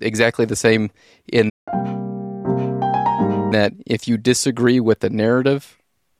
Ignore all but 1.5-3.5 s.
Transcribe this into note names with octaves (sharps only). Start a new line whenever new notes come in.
F5
C3 G3 A#3 G5
C3 G3 A#3
G5
G#5
A#5
G#2 G3 A#3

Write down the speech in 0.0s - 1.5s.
exactly the same in